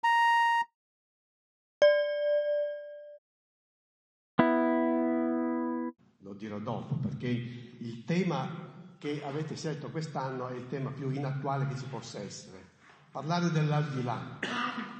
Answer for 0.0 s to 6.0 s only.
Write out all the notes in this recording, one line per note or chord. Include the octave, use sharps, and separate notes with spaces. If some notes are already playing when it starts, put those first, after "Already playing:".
A#5
D5
B3 E4